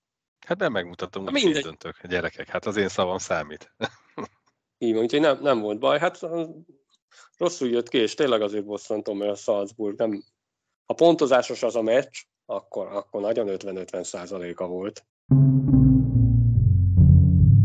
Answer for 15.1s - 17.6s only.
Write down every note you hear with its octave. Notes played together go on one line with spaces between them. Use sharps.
C#3 C4
C#4
A#1 C4
A#2
F#1
F2 C#3
G#1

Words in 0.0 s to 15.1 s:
Hát nem megmutatom, hogy így döntök. Gyerekek, hát az én szavam számít. Így van, úgyhogy nem, nem volt baj. Hát rosszul jött ki, és tényleg azért bosszantom, mert a Salzburg nem... Ha pontozásos az a meccs, akkor, akkor nagyon 50-50 százaléka volt.